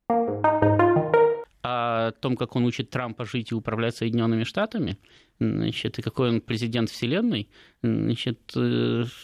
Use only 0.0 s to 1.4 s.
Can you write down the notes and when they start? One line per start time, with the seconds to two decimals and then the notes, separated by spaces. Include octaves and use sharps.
0.10 A#3
0.27 G#2
0.44 D#4
0.62 G#2 D#4
0.79 F4
0.96 D#3
1.14 A#4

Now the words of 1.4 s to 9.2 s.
о том, как он учит Трампа жить и управлять Соединенными Штатами, значит, и какой он президент Вселенной, значит, э,